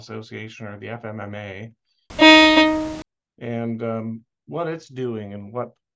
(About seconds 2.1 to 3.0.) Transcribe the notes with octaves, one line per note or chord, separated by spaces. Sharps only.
D#4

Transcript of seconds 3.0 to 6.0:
and um, what it's doing and what